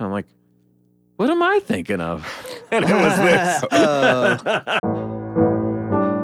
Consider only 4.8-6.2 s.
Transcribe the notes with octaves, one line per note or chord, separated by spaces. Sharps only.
A1 A2 E3
A1 A2 E3
A2 G3 D4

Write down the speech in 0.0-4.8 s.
And I'm like, what am I thinking of? And it was this.